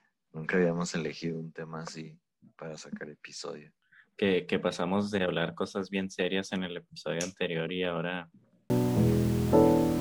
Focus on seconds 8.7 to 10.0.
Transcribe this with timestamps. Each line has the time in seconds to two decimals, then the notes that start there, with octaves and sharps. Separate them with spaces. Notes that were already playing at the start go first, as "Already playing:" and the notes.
Already playing: B2 F#3 B3 D4
8.95 E2 B2 G#3
9.52 E3 B3 D4 A4 C#5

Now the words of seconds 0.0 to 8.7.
nunca habíamos elegido un tema así para sacar episodio. Que, que pasamos de hablar cosas bien serias en el episodio anterior y ahora